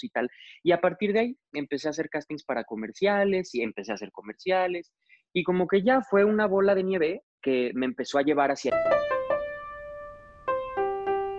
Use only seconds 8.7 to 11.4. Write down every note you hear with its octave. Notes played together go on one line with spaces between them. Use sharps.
E5
E5
D5
C5
D5
C5
G4
G4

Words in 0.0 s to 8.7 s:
y tal. Y a partir de ahí empecé a hacer castings para comerciales y empecé a hacer comerciales. Y como que ya fue una bola de nieve que me empezó a llevar hacia